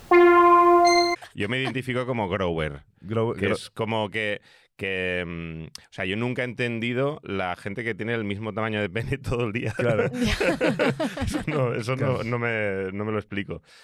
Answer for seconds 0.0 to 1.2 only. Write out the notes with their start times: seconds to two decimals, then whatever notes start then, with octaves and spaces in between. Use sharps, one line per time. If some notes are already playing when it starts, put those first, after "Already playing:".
0.11 F4
0.85 C7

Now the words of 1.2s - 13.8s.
Yo me identifico como grower, Gro- que gro- es como que... que mm, o sea, yo nunca he entendido la gente que tiene el mismo tamaño de pene todo el día. Claro. eso no, eso no- Claro. no, me, no me lo explico.